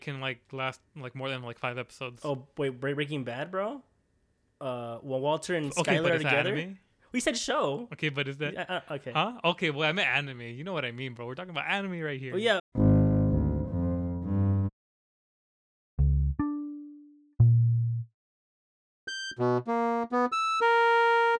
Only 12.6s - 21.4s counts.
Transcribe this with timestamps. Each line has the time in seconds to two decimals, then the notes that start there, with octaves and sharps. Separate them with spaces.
12.76 G#1
13.29 D2
13.69 F2
14.24 G2
15.99 C#2
16.39 D4
17.40 A#2
19.08 G6
19.39 B2
19.67 A#3
20.12 B3
20.32 E6
20.61 A#4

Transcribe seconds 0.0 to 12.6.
can like last like more than like five episodes. Oh wait, Breaking Bad, bro. Uh, well, Walter and okay, Skyler are together. anime? We said show. Okay, but is that Uh, okay. Huh? Okay, well, I meant anime. You know what I mean, bro. We're talking about anime right here. Well, yeah,